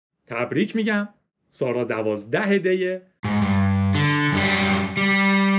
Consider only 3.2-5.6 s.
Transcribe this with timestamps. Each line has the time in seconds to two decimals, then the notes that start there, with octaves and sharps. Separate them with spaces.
3.24 G#2
3.42 G2
3.95 D3
4.32 F#2 G3
4.97 G3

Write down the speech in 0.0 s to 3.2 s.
تبریک میگم. سارا دوازده دیه